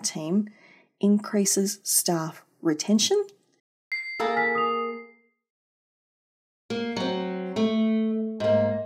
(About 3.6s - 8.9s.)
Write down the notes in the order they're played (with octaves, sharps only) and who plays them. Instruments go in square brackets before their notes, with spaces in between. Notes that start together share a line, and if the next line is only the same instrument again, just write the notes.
[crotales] C7
[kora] A#3 G#4 A4
[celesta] G#5 F6 B6
D#6 F7
[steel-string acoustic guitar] A#3
F#3 C4
A3
G#2 A#3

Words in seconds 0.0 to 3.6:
team increases staff retention